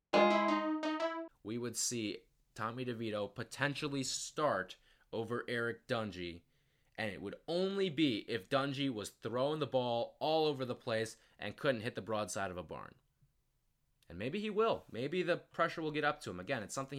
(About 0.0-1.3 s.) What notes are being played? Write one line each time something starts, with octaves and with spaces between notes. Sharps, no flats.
G#3 F4
E4
D#4
D#4
E4